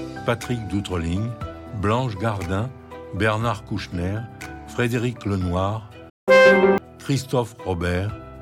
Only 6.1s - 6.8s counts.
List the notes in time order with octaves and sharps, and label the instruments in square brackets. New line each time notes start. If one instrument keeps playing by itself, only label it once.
[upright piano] G3 [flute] C5
[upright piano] G3
F#3
G3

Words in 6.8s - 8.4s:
Christophe Robert,